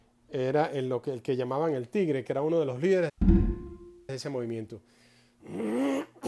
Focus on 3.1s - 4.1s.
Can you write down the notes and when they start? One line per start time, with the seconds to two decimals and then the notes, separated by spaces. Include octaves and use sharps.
3.21 C#4
3.28 E4
3.35 F4